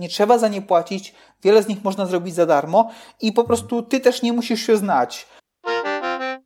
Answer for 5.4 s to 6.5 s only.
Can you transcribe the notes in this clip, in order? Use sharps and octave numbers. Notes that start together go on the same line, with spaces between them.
F4 A#4
D4 G4
C4 F4
C4